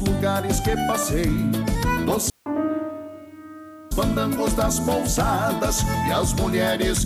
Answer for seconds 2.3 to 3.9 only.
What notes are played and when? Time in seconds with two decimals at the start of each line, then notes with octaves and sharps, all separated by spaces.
2.46 D4
2.56 D#4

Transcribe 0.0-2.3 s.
lugares que passei, dos